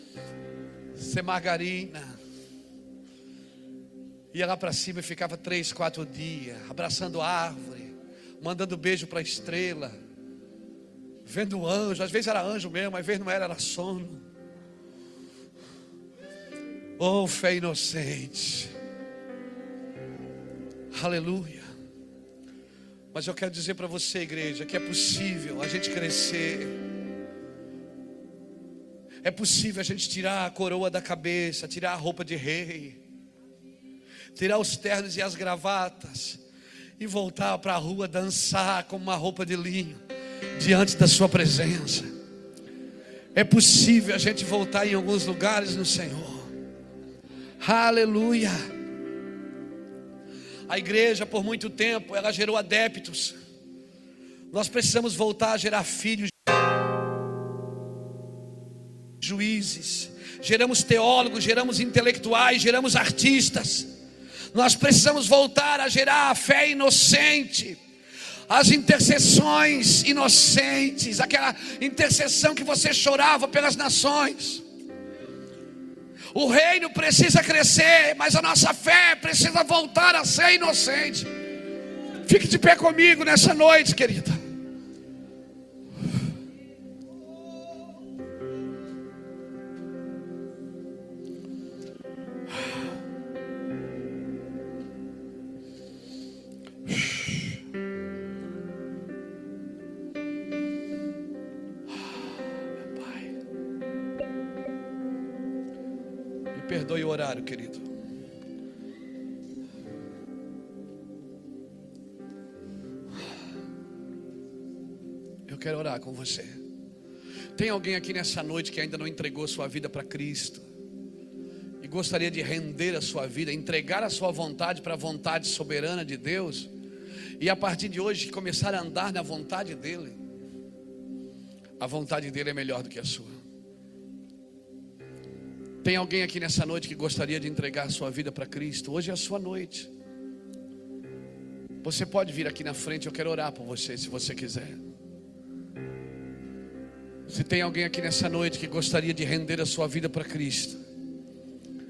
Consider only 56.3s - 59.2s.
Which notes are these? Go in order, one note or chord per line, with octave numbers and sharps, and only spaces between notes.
B2 F3 G#3 G4 C5 D#5